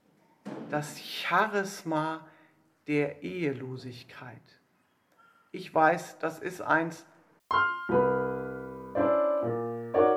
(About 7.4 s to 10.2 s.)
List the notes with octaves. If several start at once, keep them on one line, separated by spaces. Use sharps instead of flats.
C6 F6
C2 B4
C#4 D4 E4 C5 D5
A#2
D#4 F#4 A#4 C#5 D5 D6